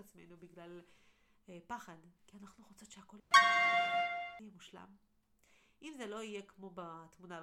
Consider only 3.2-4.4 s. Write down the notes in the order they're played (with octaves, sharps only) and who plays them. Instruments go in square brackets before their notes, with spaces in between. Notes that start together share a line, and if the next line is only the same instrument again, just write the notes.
[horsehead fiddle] F5 [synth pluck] C#6 G6 A#6